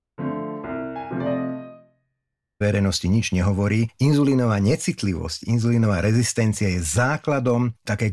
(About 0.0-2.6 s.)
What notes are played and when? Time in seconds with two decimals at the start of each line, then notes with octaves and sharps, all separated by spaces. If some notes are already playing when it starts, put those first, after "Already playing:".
0.18 D3 F3 A3
0.64 C2
0.96 G#5
1.11 C3 F3 A3
1.20 D5
1.26 D#5